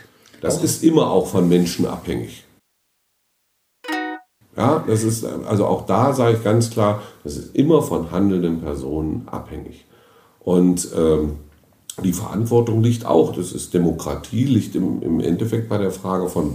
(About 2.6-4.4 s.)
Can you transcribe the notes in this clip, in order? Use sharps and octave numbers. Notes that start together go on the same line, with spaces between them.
D#4 F#4 B4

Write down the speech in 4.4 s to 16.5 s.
Ja, das ist, also auch da sage ich ganz klar, das ist immer von handelnden Personen abhängig. Und ähm, die Verantwortung liegt auch, das ist Demokratie, liegt im, im Endeffekt bei der Frage von